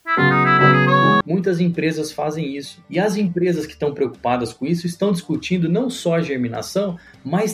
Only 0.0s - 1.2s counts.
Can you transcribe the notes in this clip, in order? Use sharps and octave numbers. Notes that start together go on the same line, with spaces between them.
E4
C#3 F#3 B3 F4
D#4
E4
C#3 F#3 B3 E4
G#4
C#5
E3 G#3 B3